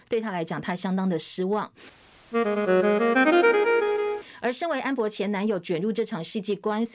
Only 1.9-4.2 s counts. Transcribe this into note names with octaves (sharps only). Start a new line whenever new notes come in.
A#3
G#3
G#3
F#3
G#3
A#3
C4
D#4
F4
A#4
G#4
A#4
G#4
G#4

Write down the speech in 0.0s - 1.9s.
对他来讲，他相当的失望。